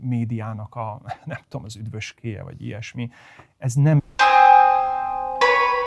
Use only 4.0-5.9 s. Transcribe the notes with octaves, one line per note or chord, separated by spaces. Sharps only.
C4 G#4 E6
B4 C#5 B5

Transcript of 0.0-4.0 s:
médiának a, nem tudom, az üdvöskéje, vagy ilyesmi. Ez nem